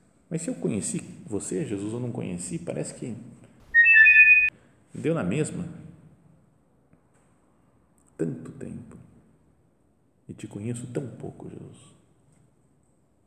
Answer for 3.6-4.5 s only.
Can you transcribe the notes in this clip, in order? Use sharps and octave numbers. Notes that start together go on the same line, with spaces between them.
A#6
E7
A6
D#7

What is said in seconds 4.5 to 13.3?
deu na mesma. Tanto tempo. E te conheço tão pouco, Jesus